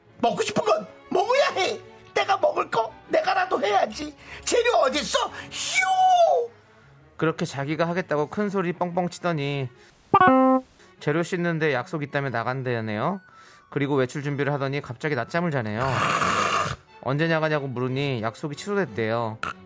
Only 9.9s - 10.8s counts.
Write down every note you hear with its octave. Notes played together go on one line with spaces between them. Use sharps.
G4
F#4
C4